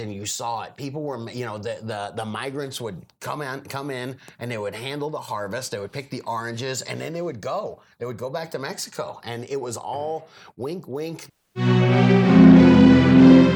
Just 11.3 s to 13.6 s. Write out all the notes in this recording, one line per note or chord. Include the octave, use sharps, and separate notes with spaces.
B2 F#3 F#4
G4
F2 C3 F3 G#3 F#4
B4
F2 C3 E3 G3
C5